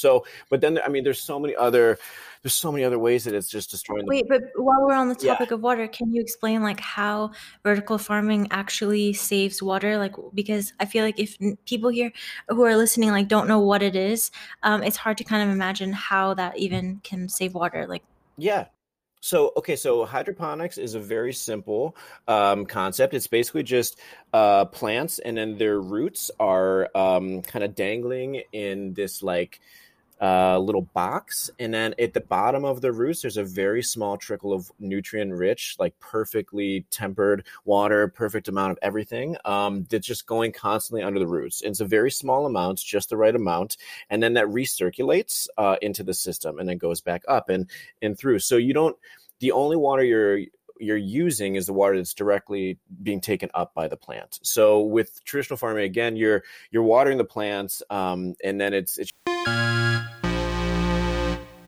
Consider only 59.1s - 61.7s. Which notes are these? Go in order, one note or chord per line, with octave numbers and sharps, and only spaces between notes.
F4
A#2 F6 G#6
A#1 F3